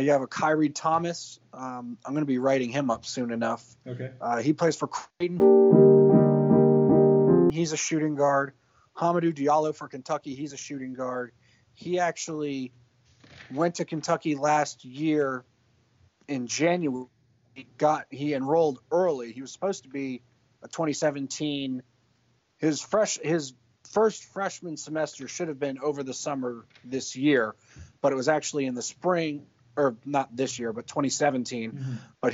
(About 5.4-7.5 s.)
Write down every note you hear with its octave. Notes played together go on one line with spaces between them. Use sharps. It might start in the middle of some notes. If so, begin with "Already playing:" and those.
Already playing: A#3 D4 G4
D3 G3 A#3 D#4 G4
D3 G3 A#3 D#4 G4
D3 G3 A#3 D#4 G4
D3 G3 A#3 D#4 G4
F3 C4 F4 G#4